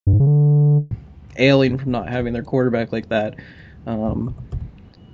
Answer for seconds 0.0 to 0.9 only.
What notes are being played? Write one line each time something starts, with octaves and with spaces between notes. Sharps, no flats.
G2
G#2
C#3
D3